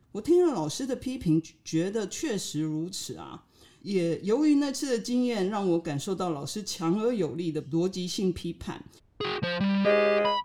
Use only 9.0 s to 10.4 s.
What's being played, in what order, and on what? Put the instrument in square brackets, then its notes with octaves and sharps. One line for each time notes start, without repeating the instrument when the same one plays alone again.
[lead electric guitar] F#4 G#4
F3 C5
G3
[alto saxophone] G#3 [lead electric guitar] G4
[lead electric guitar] B5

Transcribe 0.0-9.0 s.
我听了老师的批评，觉得确实如此啊。也由于那次的经验，让我感受到老师强而有力的逻辑性批判，